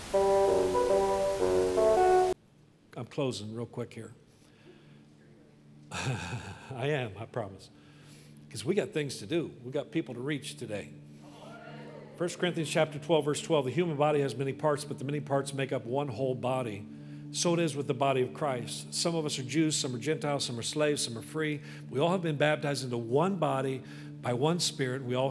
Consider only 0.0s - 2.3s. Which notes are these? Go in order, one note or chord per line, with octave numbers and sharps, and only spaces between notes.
G3
F#2
B4
G3
F#2
A3
F#4